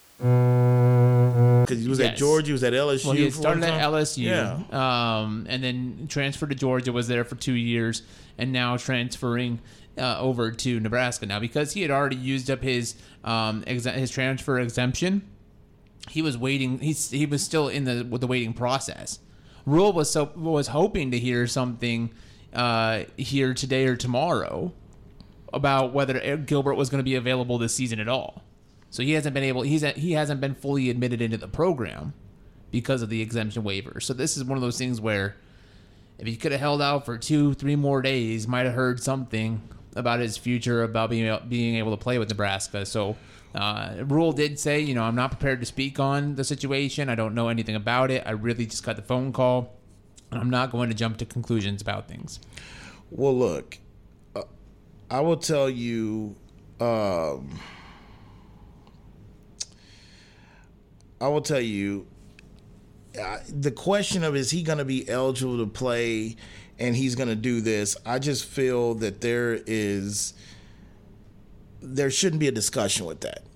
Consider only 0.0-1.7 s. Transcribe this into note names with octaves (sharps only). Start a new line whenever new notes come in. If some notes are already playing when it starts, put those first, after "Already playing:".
B2
B2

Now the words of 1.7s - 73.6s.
because he was at Georgia, he was at LSU. Well, he had for one started at. LSU, Yeah. um, and then transferred to Georgia, was there for two years, and now transferring uh, over to Nebraska. Now, because he had already used up his um, exe- his transfer exemption, he was waiting. He's he was still in the with the waiting process. Rhule was so was hoping to hear something uh, here today or tomorrow about whether Gilbert was going to be available this season at all. So he hasn't been able. He's he hasn't been fully admitted into the program because of the exemption waiver. So this is one of those things where if he could have held out for two, three more days, might have heard something about his future, about being being able to play with Nebraska. So uh, Rhule did say, you know, I'm not prepared to speak on the situation. I don't know anything about it. I really just got the phone call. I'm not going to jump to conclusions about things. Well, look, I will tell you. Um, I will tell you. Uh, the question of is he going to be eligible to play, and he's going to do this. I just feel that there is. There shouldn't be a discussion with that.